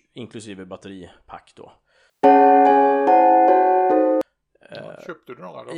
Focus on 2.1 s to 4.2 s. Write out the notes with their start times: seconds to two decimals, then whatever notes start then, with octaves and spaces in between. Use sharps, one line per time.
2.23 C#4 G#4 C#5 F#5 A5
2.65 C#4 G#4 C#5 G#5
3.07 E4 C5 F#5 A5
3.48 F#4 C#5 F#5 A5
3.90 D#4 A4 C5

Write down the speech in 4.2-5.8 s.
Ja, köpte du några då?